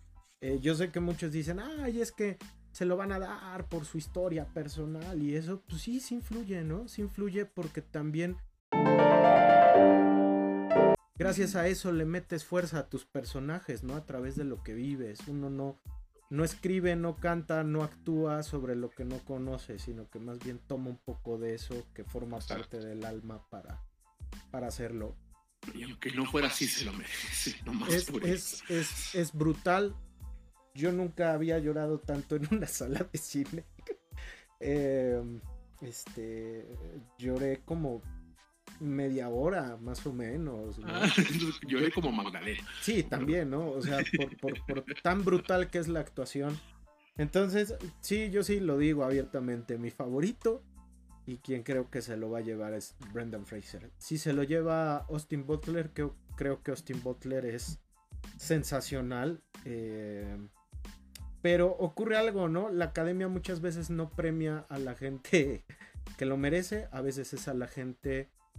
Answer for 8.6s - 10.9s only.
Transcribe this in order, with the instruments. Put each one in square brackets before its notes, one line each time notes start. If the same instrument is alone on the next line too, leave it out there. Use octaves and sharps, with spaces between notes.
[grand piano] D3 F3 A3 [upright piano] A4
[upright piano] A4 C5
A#4 D5
C5 E5
D5 F5
G5
D5 F5
D5 F5
C5 E5
[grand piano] G3 D4 G4 [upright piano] A#4 D5
[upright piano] E5
[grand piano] E3 G3 C4 E4 A4 [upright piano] A#4 D5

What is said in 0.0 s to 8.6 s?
Eh, yo sé que muchos dicen, ay, es que se lo van a dar por su historia personal y eso, pues sí, sí influye, ¿no? Sí influye porque también